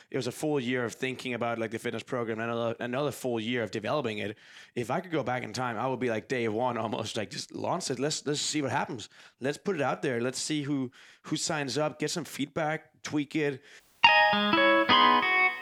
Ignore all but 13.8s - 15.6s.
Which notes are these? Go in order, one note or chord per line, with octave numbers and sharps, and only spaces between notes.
D#5 G#5 A#5
G#3
E4 C#5
B3 D#4 G#4 B5 C6
F#4